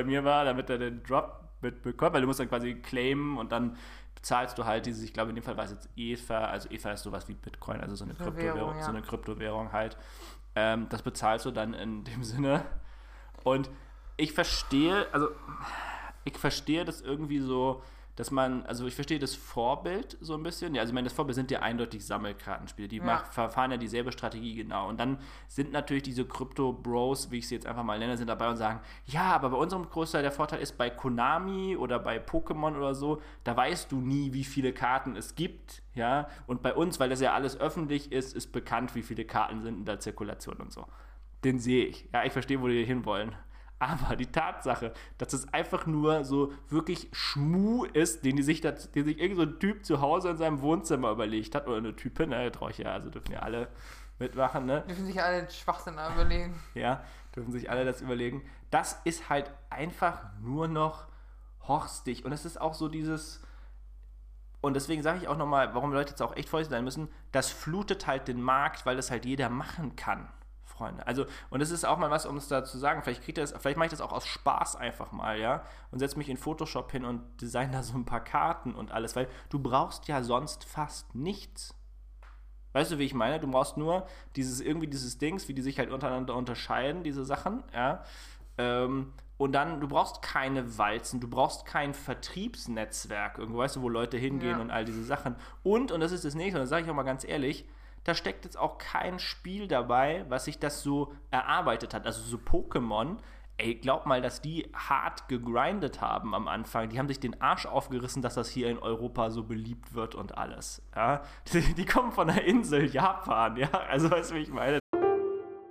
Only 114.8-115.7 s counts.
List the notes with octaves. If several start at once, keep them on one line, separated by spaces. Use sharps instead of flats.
F4
G4